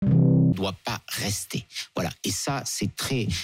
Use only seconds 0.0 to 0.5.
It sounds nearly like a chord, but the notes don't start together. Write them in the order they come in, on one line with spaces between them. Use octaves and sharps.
G3 C3 E3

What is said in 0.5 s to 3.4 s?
doit pas rester. Voilà. Et ça, c'est très